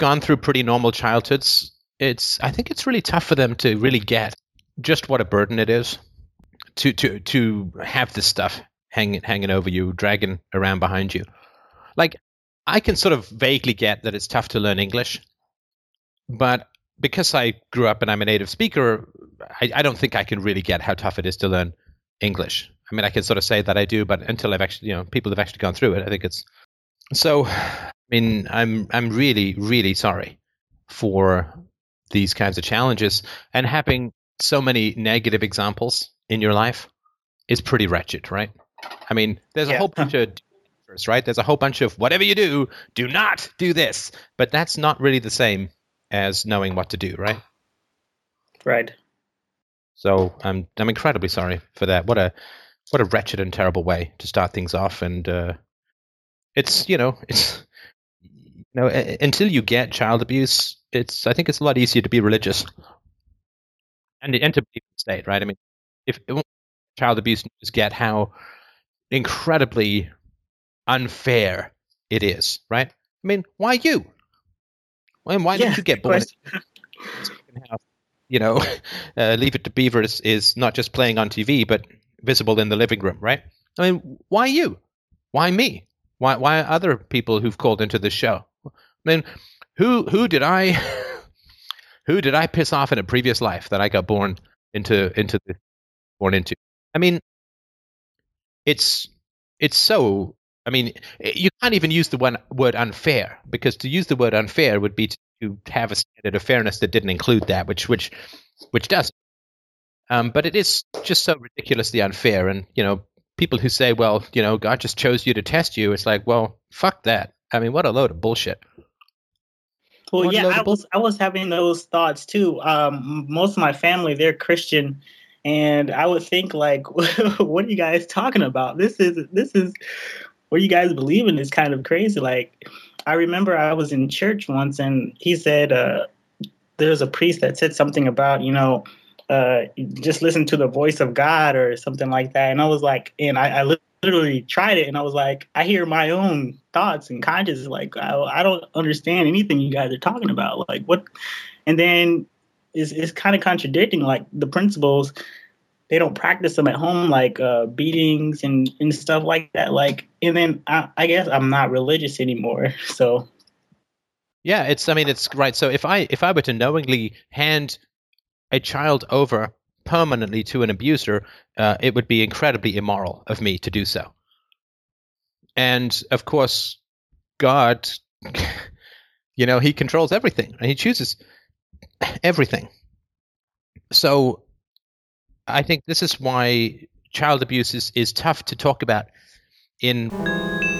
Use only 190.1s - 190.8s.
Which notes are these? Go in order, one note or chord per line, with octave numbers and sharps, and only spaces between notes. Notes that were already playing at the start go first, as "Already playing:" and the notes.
Already playing: G3 G#3
E3
F3 G#6
E7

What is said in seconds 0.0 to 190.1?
gone through pretty normal childhoods, it's I think it's really tough for them to really get just what a burden it is to to to have this stuff hanging hanging over you, dragging around behind you. Like I can sort of vaguely get that it's tough to learn English, but because I grew up and I'm a native speaker, I, I, don't think I can really get how tough it is to learn English. I mean, I can sort of say that I do, but until I've actually, you know, people have actually gone through it, I think it's so. I mean, I'm I'm really really sorry for these kinds of challenges and having so many negative examples in your life is pretty wretched, right? I mean, there's a yeah. whole bunch of right? There's a whole bunch of whatever you do, do not do this, but that's not really the same as knowing what to do, right? Right. So I'm I'm incredibly sorry for that. What a what a wretched and terrible way to start things off, and uh, it's you know it's you know until you get child abuse, it's I think it's a lot easier to be religious and and to be state, right? I mean, if child abuse just get how incredibly unfair it is, right? I mean, why you? Well, why yeah, did you get born? you know, uh, Leave It to Beaver is, is not just playing on TV, but visible in the living room, right? I mean, why you? Why me? Why why other people who've called into this show? I mean, who who did I who did I piss off in a previous life that I got born into into the, born into? I mean, it's it's so I mean, you can't even use the one word unfair because to use the word unfair would be to, to have a standard of fairness that didn't include that, which which which does. Um, but it is just so ridiculously unfair, and you know, people who say, "Well, you know, God just chose you to test you," it's like, well, fuck that. I mean, what a load of bullshit. Well, yeah, I was I was having those thoughts too. Um, most of my family they're Christian, and I would think like, what are you guys talking about? This is this is what you guys believe in is kind of crazy. Like, I remember I was in church once and he said, uh, there's a priest that said something about, you know, uh, just listen to the voice of God or something like that. And I was like, and I, I literally tried it and I was like, I hear my own thoughts and conscience. Like, I, I don't understand anything you guys are talking about. Like, what? And then it's, it's kind of contradicting like the principles they don't practice them at home like uh, beatings and, and stuff like that like and then I, I guess i'm not religious anymore so yeah it's i mean it's right so if i if i were to knowingly hand a child over permanently to an abuser uh, it would be incredibly immoral of me to do so. And of course god you know he controls everything and he chooses everything. So I think this is why child abuse is, is tough to talk about in